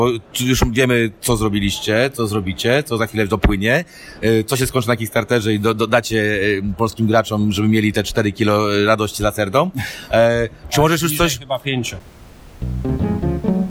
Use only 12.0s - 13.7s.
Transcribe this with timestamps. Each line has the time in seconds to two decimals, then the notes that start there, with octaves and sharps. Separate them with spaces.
12.62 B1
12.85 D2 C3
12.99 F2 A2 C3 G#3
13.22 D2 C#3 F3
13.44 F#3 G#3 A3